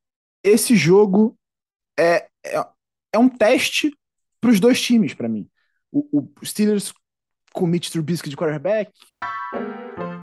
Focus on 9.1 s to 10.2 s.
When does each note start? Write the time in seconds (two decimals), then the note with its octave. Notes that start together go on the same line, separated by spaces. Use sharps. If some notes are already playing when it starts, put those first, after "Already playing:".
9.22 B5 C#6 E6 G6 A6 B6
9.52 G#3 A#3 B3 G4
9.97 F3 F4 A4 C5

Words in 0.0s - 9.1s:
Esse jogo é, é, é um teste para os dois times, para mim o, o Steelers com o Mitch Trubisky de quarterback,